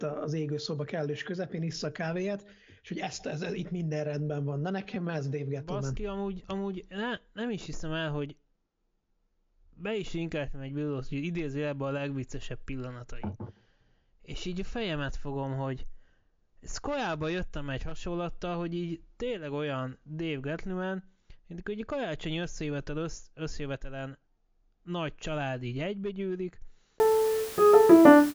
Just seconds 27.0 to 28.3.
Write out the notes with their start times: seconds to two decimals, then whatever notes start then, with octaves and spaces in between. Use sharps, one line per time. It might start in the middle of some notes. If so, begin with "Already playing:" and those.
Already playing: A4
27.58 G#4
27.73 A4
27.89 E4
28.05 D4